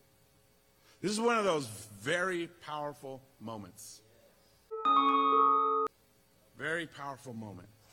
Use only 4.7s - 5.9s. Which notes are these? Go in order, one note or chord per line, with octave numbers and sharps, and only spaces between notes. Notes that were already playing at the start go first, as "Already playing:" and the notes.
Already playing: A4
C#4 D#6
C#6
D#6
A4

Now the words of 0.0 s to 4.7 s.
This is one of those very powerful moments.